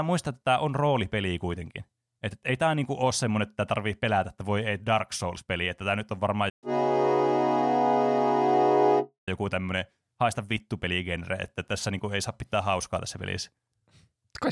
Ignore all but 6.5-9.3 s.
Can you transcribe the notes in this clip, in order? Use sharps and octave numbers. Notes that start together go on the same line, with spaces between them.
C#3 B3 D#4 F#4 G#4